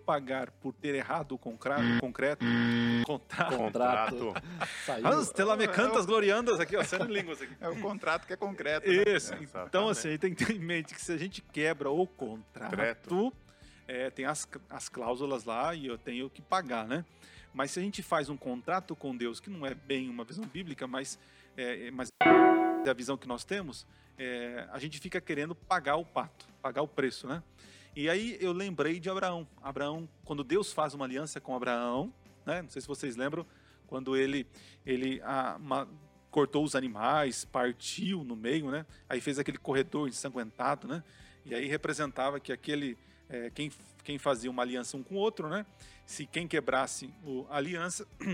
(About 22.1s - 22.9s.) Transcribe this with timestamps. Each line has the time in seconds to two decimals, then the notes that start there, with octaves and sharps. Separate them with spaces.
22.21 F#5
22.26 E4
22.30 F#4